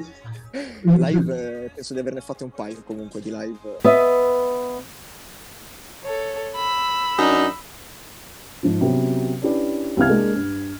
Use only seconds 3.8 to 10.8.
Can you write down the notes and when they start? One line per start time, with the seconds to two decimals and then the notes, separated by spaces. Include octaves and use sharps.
3.84 B3 D#5 E5
6.04 A4 C#5
6.55 B5 E6
7.18 F#2 D4 D#4
8.63 G#2 F3
8.81 C3 F#3 B3 C#4 G4
9.42 C#4 D4 E4 G4 B4 D5
9.97 C2 C3 B3 F5 F6 G#6
10.10 G#3 A#3 D4
10.36 G2